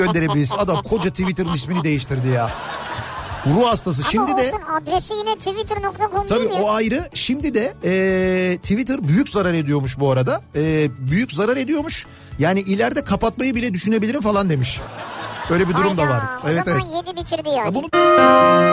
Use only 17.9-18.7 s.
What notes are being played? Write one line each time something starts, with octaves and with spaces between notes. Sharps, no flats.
F4 D#5
C4
F3